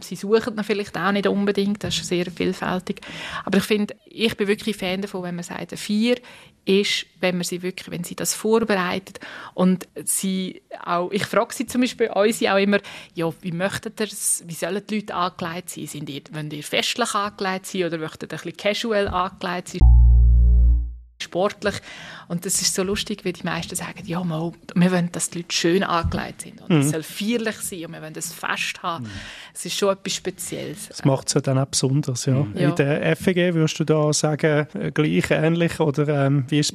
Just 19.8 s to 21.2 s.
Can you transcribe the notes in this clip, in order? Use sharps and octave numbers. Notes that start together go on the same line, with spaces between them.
A#1